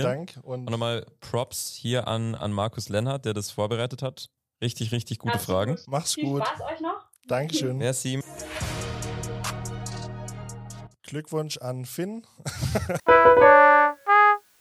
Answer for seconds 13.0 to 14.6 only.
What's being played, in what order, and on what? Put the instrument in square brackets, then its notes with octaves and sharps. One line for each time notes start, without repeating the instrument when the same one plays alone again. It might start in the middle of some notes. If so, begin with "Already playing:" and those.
[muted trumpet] E4 [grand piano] B4
[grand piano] B4
B4
[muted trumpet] D4 [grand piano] C#5
[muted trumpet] G#4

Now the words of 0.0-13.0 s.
Dank. Und Und nochmal Props hier an, an Markus Lennart, der das vorbereitet hat. Richtig, richtig gute Absolut. Fragen. mach's Viel gut. Spaß euch noch. Dankeschön. Merci. Glückwunsch an Finn.